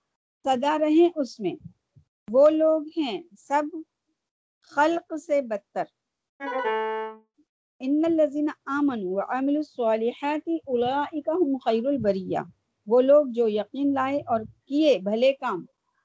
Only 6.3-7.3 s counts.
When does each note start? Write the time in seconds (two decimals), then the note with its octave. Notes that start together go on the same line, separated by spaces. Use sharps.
6.40 C#4
6.46 B4
6.52 C4
6.58 B4
6.64 A3